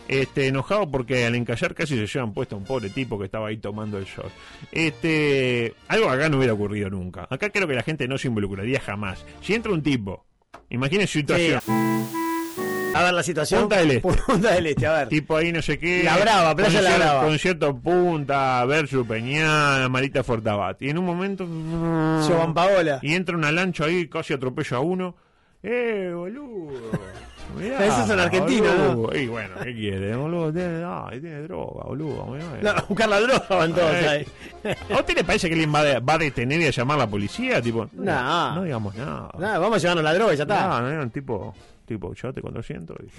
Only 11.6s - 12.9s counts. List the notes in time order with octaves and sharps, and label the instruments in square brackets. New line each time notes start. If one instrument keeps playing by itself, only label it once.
[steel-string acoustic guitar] C3 E3 A3 C4 [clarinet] E4
[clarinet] E4
[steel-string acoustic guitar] G#2 D#3 F#3 A#3 D4 [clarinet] F#4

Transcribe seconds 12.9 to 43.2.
a ver la situación. Punta del Este. Punta del Este, a ver. Tipo ahí no sé qué. La Brava, Playa Concierto- La Brava. Concierto Punta, Versus Peñana, Marita Fortabat. Y en un momento. Paola. Y entra una lancha ahí, casi atropella a uno. ¡Eh, boludo! Mirá, Esos son argentinos, ¿no? boludo. Y bueno, ¿qué quiere, boludo? Tiene, ay, tiene droga, boludo. Mirá, No, buscar la droga ahí. Eh, ¿A usted le parece que alguien va, de- va a detener y a llamar a la policía? Tipo, No. no digamos nada. Nada, vamos a llevarnos la droga y ya está. No, no era un tipo, tipo, llévate con 200